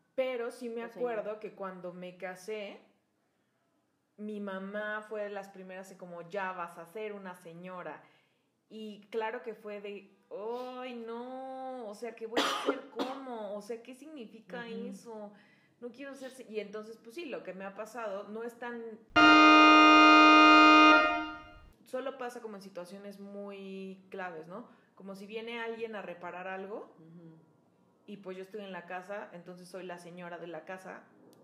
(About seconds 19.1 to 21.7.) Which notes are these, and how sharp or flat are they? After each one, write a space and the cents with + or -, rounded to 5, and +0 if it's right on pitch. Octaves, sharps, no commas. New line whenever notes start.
D#4 -20 F5 +0